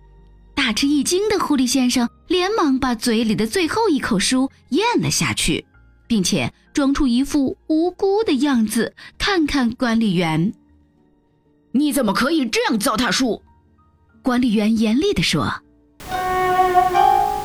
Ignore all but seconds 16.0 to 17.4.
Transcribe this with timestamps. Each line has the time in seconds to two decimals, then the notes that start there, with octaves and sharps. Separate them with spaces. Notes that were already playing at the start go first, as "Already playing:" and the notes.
16.11 F#4 C5 F#5
16.93 G#4 G5 D6